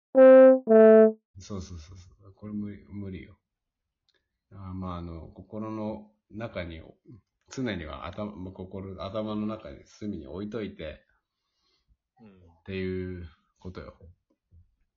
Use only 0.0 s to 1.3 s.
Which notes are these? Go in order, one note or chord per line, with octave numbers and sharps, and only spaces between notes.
C4
A3